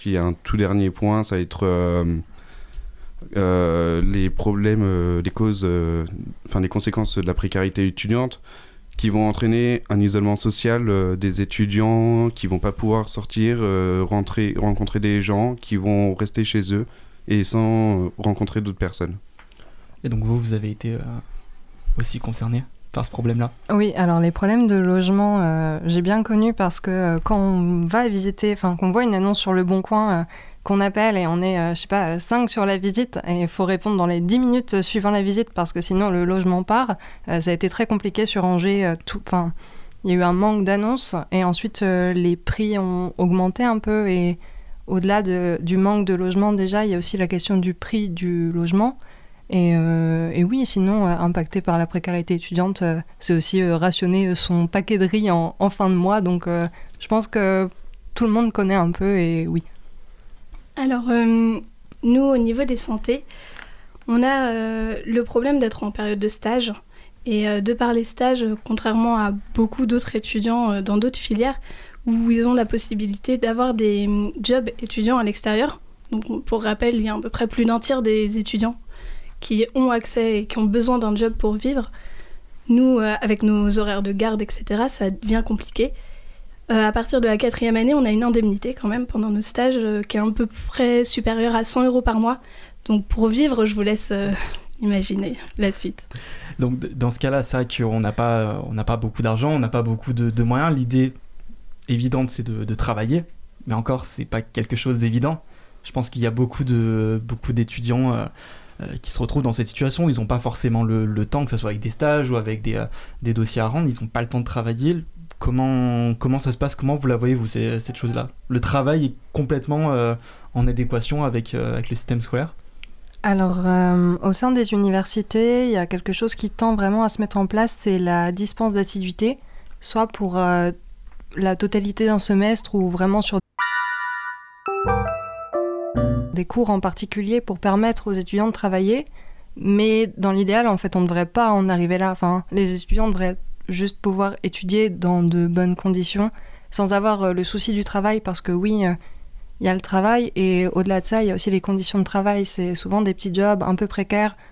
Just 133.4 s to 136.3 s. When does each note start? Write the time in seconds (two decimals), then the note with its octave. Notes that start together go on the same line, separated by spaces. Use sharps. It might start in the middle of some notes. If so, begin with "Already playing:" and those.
133.59 B5 D6 F6 F#6 A6 A#6
134.66 G4 E6
134.85 A#1 G2 A#4 B4 G5 D6
135.05 E5 E6
135.53 F4 D5 E5
135.95 A#1 A#2 C#3 B3 D5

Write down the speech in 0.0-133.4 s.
qu'il y a un tout dernier point, ça va être les problèmes, euh, les causes, euh, enfin les conséquences de la précarité étudiante qui vont entraîner un isolement social euh, des étudiants qui vont pas pouvoir sortir, euh, rentrer, rencontrer des gens, qui vont rester chez eux, et sans rencontrer d'autres personnes. Et donc vous, vous avez été aussi concerné par ce problème-là? Oui, alors les problèmes de logement, euh, j'ai bien connu parce que euh, quand on va visiter, enfin qu'on voit une annonce sur le bon coin, euh, qu'on appelle et on est, je sais pas, 5 sur la visite et il faut répondre dans les 10 minutes suivant la visite parce que sinon le logement part, ça a été très compliqué sur Angers. Enfin, il y a eu un manque d'annonces et ensuite les prix ont augmenté un peu et au-delà de, du manque de logement déjà, il y a aussi la question du prix du logement. Euh, et, oui, sinon, euh, impacté par la précarité étudiante, euh, c'est aussi rationner son paquet de riz en, fin de mois. Donc, je pense que tout le monde connaît un peu et oui. Alors, nous, au niveau des santé, on a le problème d'être en période de stage. Et de par les stages, contrairement à beaucoup d'autres étudiants dans d'autres filières, où ils ont la possibilité d'avoir des mm, jobs étudiants à l'extérieur. Donc, pour rappel, il y a à peu près plus d'un tiers des étudiants qui ont accès et qui ont besoin d'un job pour vivre, nous, euh, avec nos horaires de garde, etc., ça devient compliqué. Euh, à partir de la quatrième année, on a une indemnité quand même pendant nos stages euh, qui est un peu près supérieure à 100 euros par mois. Donc pour vivre, je vous laisse imaginer la suite. Donc dans ce cas-là, c'est vrai qu'on n'a pas, on pas beaucoup d'argent, on n'a pas beaucoup de, moyens. L'idée évidente, c'est de, travailler, mais encore, c'est pas quelque chose d'évident. Je pense qu'il y a beaucoup d'étudiants euh, qui se retrouvent dans cette situation. Ils n'ont pas forcément le, temps, que ce soit avec des stages ou avec des, euh, des dossiers à rendre. Ils n'ont pas le temps de travailler. Comment, comment ça se passe Comment vous la voyez, vous, cette chose-là? Le travail est complètement euh, en adéquation avec, avec le système scolaire? Alors, au sein des universités, il y a quelque chose qui tend vraiment à se mettre en place, c'est la dispense d'assiduité, soit pour la totalité d'un semestre ou vraiment sur